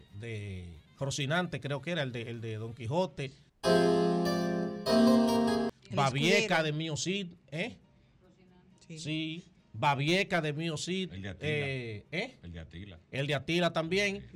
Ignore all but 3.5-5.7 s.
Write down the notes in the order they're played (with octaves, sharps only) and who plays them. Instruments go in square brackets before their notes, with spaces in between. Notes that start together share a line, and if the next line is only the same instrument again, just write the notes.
[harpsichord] C3 F3 G#3 G#4
D5
C3 D#3 A#3 D#5
C5
A#4
G#4